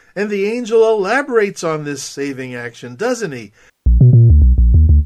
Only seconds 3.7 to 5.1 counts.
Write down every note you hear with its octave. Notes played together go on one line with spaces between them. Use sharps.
A#1
B2
A#2
D2
B1
A#1
D#2
D2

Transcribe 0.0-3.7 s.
And the angel elaborates on this saving action, doesn't he?